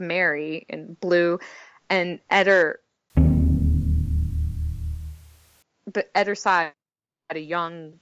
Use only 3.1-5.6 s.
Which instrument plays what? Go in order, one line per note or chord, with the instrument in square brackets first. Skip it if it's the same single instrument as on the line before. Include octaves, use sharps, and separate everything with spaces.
[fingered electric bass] D1 D#2 D#3 C4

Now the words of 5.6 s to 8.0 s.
but her side a young